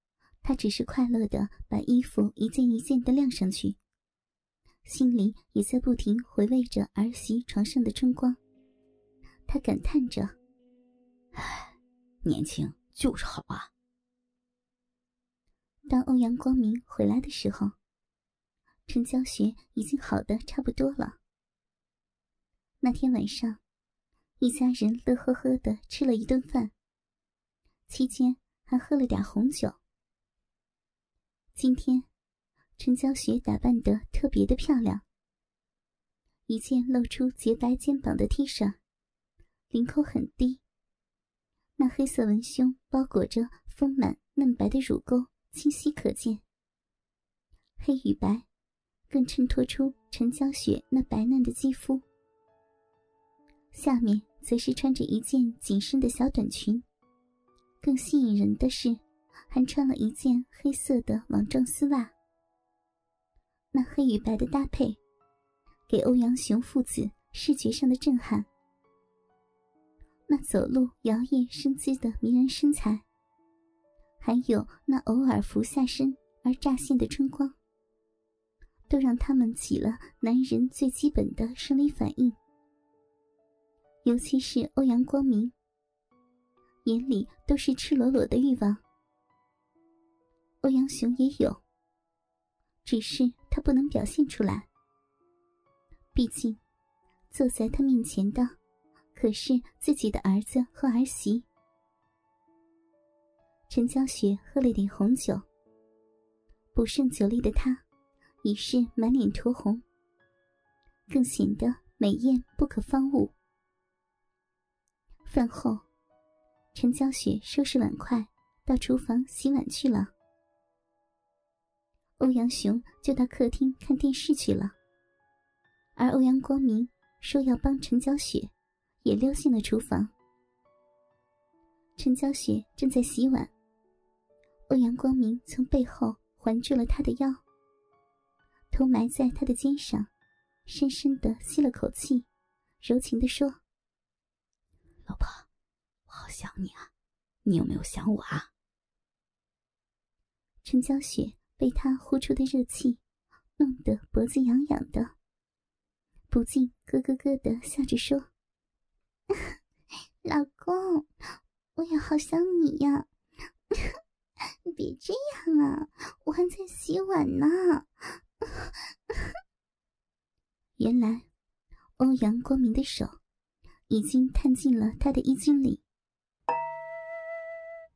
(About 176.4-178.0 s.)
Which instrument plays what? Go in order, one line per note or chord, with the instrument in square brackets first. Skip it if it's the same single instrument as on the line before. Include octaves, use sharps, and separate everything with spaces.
[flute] E5 [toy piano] A#5